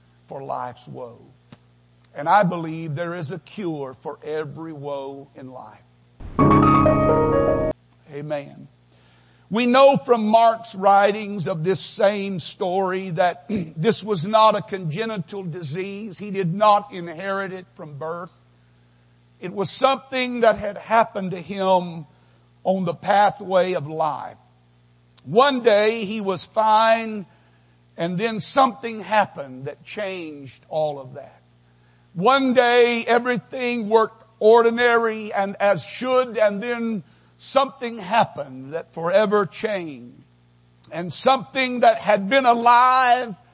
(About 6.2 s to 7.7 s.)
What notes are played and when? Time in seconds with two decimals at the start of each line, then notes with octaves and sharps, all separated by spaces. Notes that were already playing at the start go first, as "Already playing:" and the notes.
6.38 F2 C#3 G#3 D#4 C#6
6.51 C#6
6.62 D#6
6.74 C#6
6.86 D#5
7.09 A#4
7.32 C#5
7.48 D#5